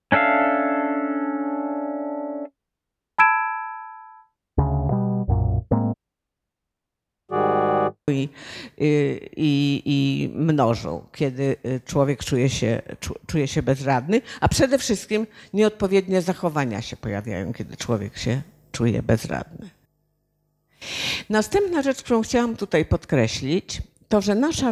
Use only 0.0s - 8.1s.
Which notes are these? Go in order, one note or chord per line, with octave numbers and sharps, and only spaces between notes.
C#4 D4 A4 E5 F5
A5 B5 E6 G#6 D7 E7
D2 C#3
B2 G3
B1 F#2 A#2
A2 G#3 A#3 C4
G#2 D#3 G3 F#4 G#4 D5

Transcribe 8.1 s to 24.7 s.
i, i, i mnożą, kiedy człowiek czuje się, czuje się bezradny, a przede wszystkim nieodpowiednie zachowania się pojawiają, kiedy człowiek się czuje bezradny. Następna rzecz, którą chciałam tutaj podkreślić, to, że nasza